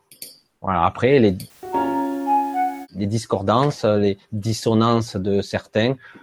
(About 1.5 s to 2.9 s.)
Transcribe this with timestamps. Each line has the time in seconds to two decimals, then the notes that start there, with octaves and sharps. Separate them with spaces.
1.63 F#4
1.73 C#4 F4 A#5
2.26 G#5
2.53 F#5